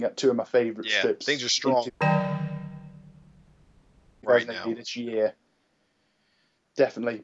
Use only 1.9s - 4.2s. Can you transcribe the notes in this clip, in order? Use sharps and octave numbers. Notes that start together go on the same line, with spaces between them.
D3 D#3 F#3 D5 G5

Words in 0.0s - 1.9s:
at two of my favourite Yeah, strips. things are strong